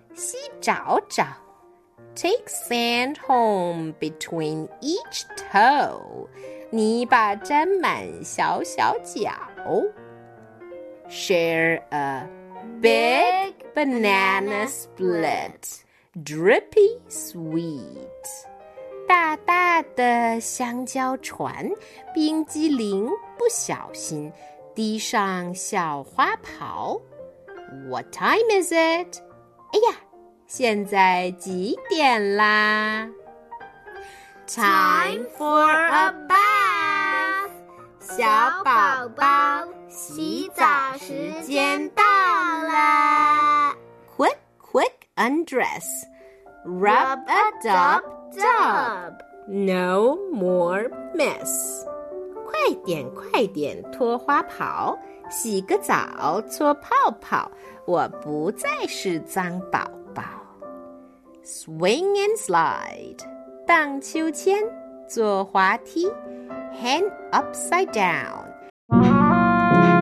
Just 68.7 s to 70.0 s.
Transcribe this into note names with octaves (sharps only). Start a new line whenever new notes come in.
C2 A#2 F#3 A#3
B3
C#4
D4
F4
C#3 F3 G#3 C#4 E4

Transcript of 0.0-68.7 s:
西找找。Take sand home between each toe，泥巴沾满小小脚。Share a big banana split, drippy sweet。大大的香蕉船，冰激凌不小心滴上小花袍。What time is it？哎呀！现在几点啦 Time for a bath. 小宝宝，洗澡时间到啦。Quick, quick undress. Rub a dub dub. No more mess. 快点，快点脱花袍，洗个澡，搓泡泡，我不再是脏宝宝。Swing and slide，荡秋千，坐滑梯，hand upside down，